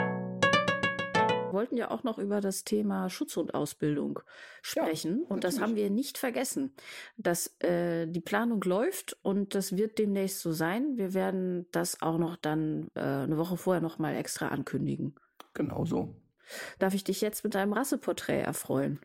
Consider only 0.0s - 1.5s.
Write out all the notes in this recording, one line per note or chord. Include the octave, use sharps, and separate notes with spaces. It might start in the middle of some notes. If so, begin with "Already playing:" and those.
Already playing: B2 F#3 A3 C#5
C#5
D5
C#5
C#5
C#5
B2 F#3 A3 A4
B4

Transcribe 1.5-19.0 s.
wollten ja auch noch über das Thema Schutzhundausbildung sprechen. Ja, und das haben wir nicht vergessen. Dass äh, die Planung läuft und das wird demnächst so sein. Wir werden das auch noch dann äh, eine Woche vorher nochmal extra ankündigen. Genau so. Darf ich dich jetzt mit deinem Rasseporträt erfreuen?